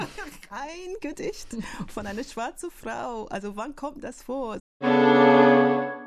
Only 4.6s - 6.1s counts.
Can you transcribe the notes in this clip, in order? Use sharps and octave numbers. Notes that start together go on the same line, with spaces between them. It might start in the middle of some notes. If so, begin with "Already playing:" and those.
C#3 B3 D4 A4 C#5